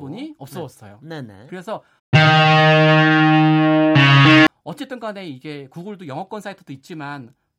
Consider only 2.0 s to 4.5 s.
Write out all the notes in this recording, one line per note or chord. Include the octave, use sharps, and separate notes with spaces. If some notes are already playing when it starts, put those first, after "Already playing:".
D#3
C#3
D#3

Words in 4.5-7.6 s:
어쨌든 간에 이게 구글도 영어권 사이트도 있지만